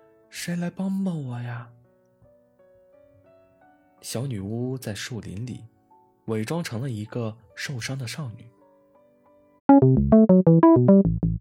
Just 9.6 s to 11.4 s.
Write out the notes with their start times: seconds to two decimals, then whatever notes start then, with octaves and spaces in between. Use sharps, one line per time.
9.69 C#4
9.82 C3
9.97 C#2
10.12 A3
10.29 F#3
10.47 E3
10.63 E4
10.76 B2
10.88 G3
11.05 A1
11.23 A1